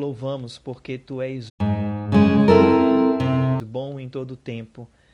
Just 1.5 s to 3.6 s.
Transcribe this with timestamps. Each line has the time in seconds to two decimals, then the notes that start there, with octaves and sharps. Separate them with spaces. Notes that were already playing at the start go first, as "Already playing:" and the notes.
1.60 G#2
2.12 C#3 G#3
2.48 C4 E4 A4 A#4
3.20 C3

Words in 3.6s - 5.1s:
bom em todo tempo